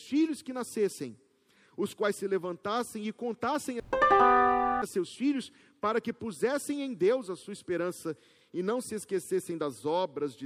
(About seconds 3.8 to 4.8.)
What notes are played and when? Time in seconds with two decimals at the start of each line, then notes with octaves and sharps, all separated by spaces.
3.93 C5
4.02 D5
4.10 G4
4.19 B3